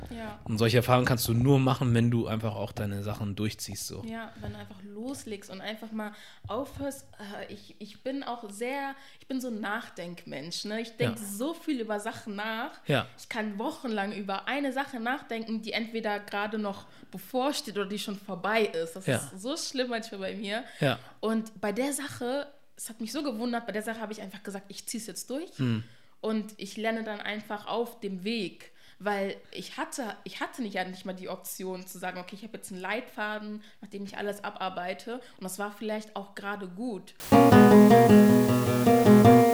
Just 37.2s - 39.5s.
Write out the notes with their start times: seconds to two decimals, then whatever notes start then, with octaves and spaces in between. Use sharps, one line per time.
37.32 B2 A#3 C#4
37.51 B2 G#3 B3
37.71 B2 G#3
37.90 B2 A#3
38.09 B2 G#3
38.29 B2
38.48 B2
38.67 B2
38.86 B2 A#3
39.05 B2 G#3
39.25 B2 A#3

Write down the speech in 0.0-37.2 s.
Ja. Und solche Erfahrungen kannst du nur machen, wenn du einfach auch deine Sachen durchziehst. So. Ja, wenn du einfach loslegst und einfach mal aufhörst. Äh, ich, ich bin auch sehr, ich bin so ein Nachdenkmensch. Ne? Ich denke so viel über Sachen nach. Ja. Ich kann wochenlang über eine Sache nachdenken, die entweder gerade noch bevorsteht oder die schon vorbei ist. Das Ja. ist so schlimm manchmal bei mir. Ja. Und bei der Sache, es hat mich so gewundert, bei der Sache habe ich einfach gesagt, ich ziehe es jetzt durch. Hm. Und ich lerne dann einfach auf dem Weg. Weil ich hatte, ich hatte nicht ja nicht mal die Option zu sagen, okay, ich habe jetzt einen Leitfaden, nachdem ich alles abarbeite. Und das war vielleicht auch gerade gut.